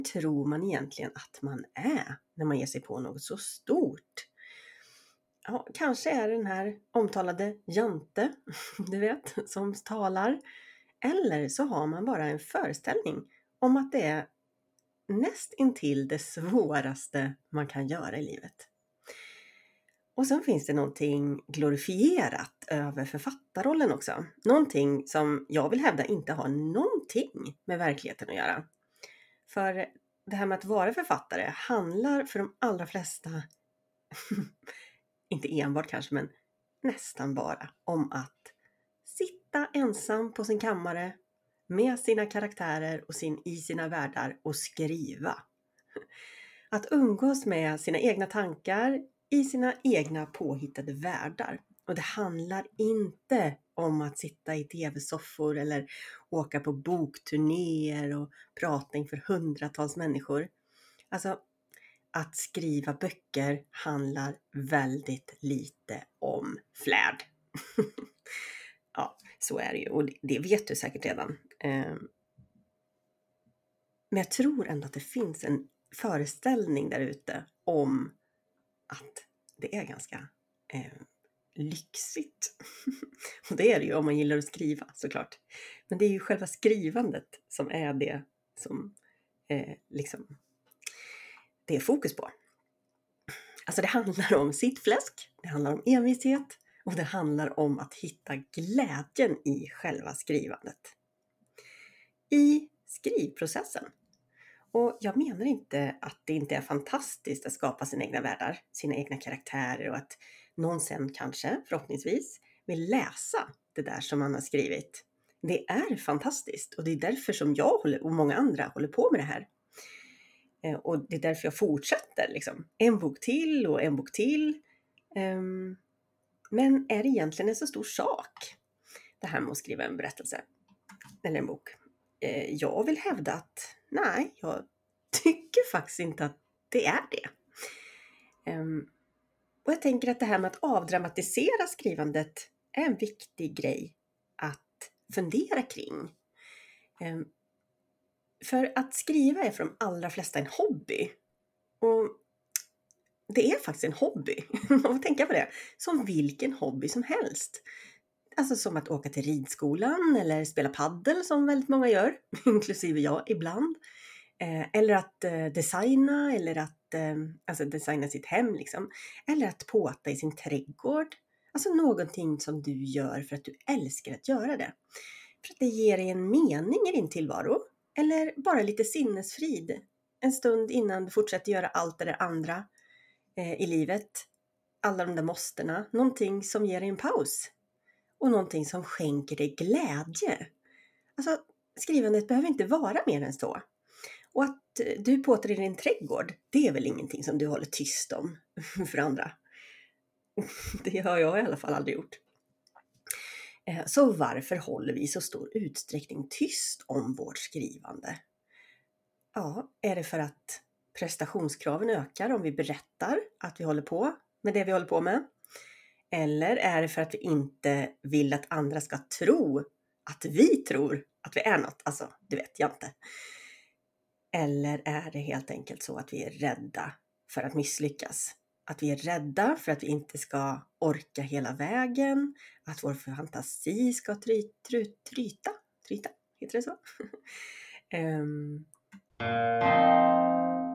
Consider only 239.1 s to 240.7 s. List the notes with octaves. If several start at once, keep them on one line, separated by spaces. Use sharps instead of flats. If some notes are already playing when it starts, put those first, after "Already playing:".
A#2
F3 C4 D#4